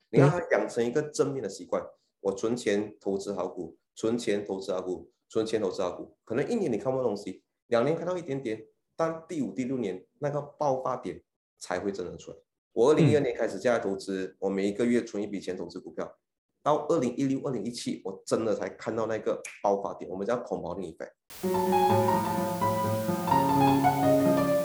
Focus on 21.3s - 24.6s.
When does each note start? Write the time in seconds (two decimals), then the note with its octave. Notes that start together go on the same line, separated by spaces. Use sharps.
21.43 F#3
21.54 A5
21.66 F#3
21.72 G#5
21.82 G#5
21.89 A2 A5
22.08 A#5
22.13 F3
22.25 A5
22.37 F3
22.61 A2 B5
22.84 A2
23.08 F3
23.27 A5
23.31 C#3 A#5
23.49 A5
23.55 C#3
23.61 G#5
23.67 A5
23.79 C#3
23.84 F#5
24.03 C#3 D#5
24.20 D#5
24.25 F3
24.37 D5